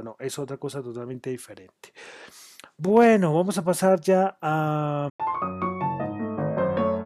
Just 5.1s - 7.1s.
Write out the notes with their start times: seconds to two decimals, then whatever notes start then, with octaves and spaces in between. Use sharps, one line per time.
5.20 A5
5.27 C6
5.34 C#6
5.42 F#2 D#6
5.62 F#3 C#6
5.81 F#1 A5
6.00 G#2 D#5
6.19 A3
6.38 G#1
6.57 F#2 C5
6.77 A3 C#5